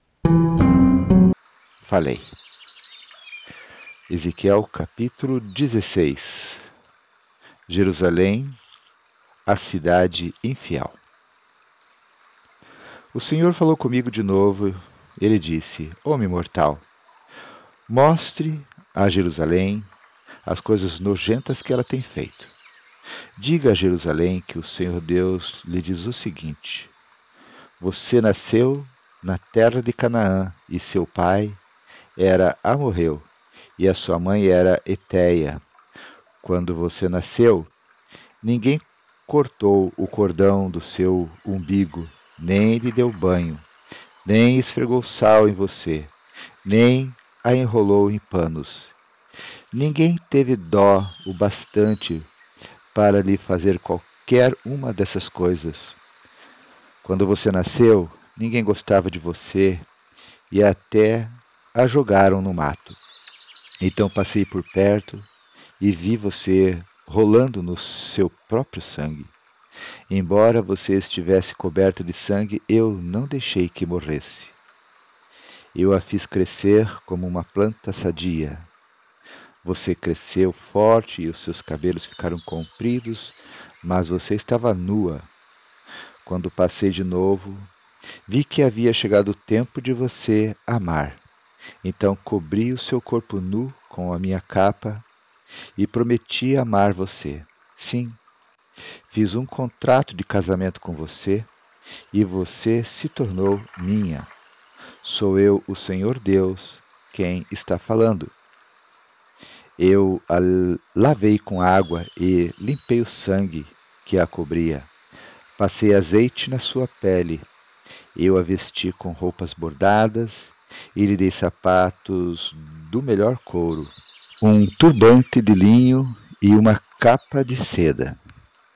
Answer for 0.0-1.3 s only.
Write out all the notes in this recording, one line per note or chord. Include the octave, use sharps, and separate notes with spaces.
E3
E1 F#2 A3 C4
A1 F#3